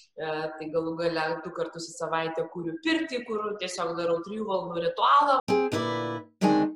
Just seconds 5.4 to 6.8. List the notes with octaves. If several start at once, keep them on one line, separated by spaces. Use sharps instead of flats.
C4 G#4
D2 A#2 E4 B4 D5
D2 D#3 G#3 C4 D4 G#5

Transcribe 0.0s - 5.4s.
tai galų gale du kartus į savaitę kūriu pirtį, kur tiesiog darau trijų valandų ritualą